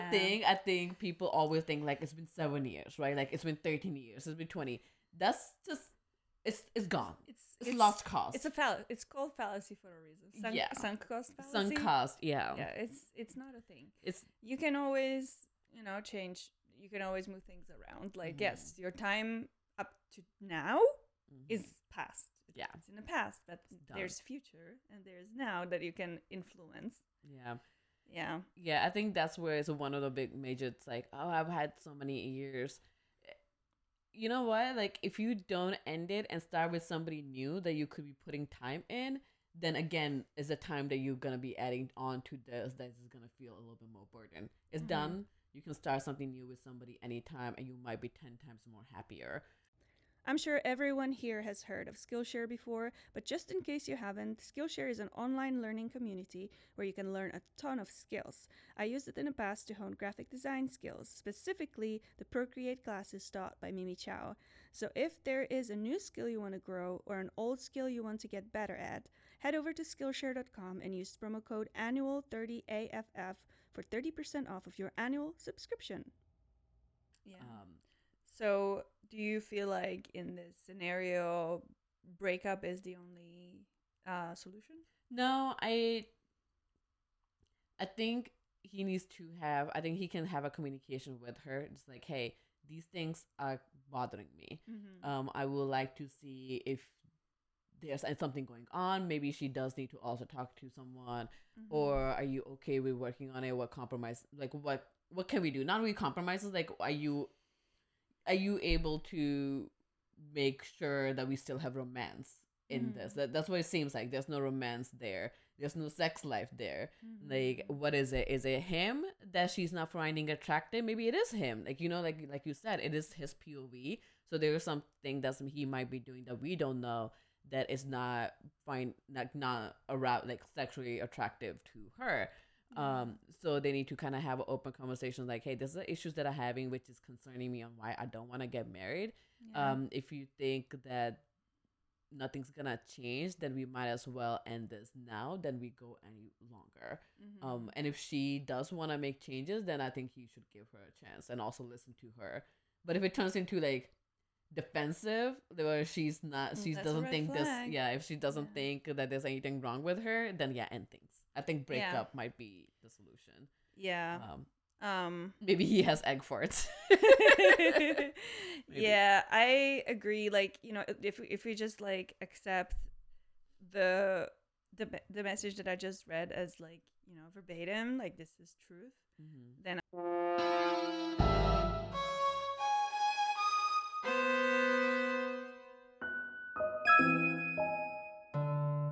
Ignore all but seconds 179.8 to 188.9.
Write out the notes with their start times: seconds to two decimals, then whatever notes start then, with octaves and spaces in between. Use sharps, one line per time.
179.94 F3
180.39 E4 B5
181.19 G#1 F3 G3 E5
181.94 C#5
182.59 G#5
182.92 G#5
183.38 D#6
184.04 B3 C5
186.01 F#6
186.56 D#5 D#6
186.85 F5 E6 G#6 D#7
186.99 E3 C4 D#7
187.57 D#5 G#5
188.34 D3